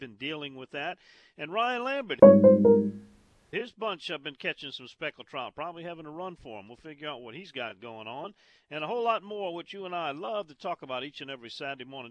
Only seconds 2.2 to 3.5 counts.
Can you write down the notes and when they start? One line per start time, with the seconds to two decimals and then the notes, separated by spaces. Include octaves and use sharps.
2.22 G#2 G3 C#5
2.44 C5
2.64 A#4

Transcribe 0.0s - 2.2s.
been dealing with that. And Ryan Lambert,